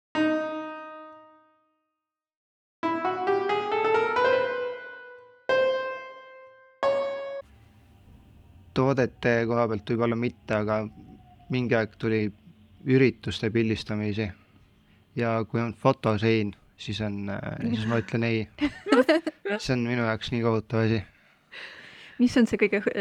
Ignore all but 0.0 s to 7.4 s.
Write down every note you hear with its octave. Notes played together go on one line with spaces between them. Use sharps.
D#4
E4
F#4
G4
G#4
A4
A4
A#4
B4
C5
B4
C5
C#5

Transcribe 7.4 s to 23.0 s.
toodete koha pealt võib-olla mitte, aga mingi aeg tuli ürituste pildistamisi ja kui on fotosein, siis on, siis ma ütlen ei. see on minu jaoks nii kohutav asi. mis on see kõige